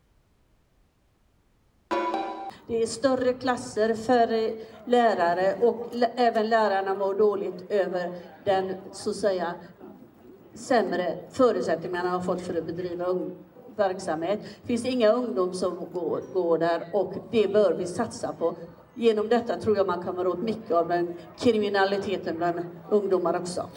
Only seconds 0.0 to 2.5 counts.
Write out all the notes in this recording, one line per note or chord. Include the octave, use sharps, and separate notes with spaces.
E4 F4 C#5
G5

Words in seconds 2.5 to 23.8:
Det är större klasser, färre lärare och även lärarna mår dåligt över den så att säga sämre förutsättningar man har fått för att bedriva verksamhet. Det finns inga ungdomar som går, går där och det bör vi satsa på. Genom detta tror jag man kommer åt mycket av den kriminaliteten bland ungdomar också.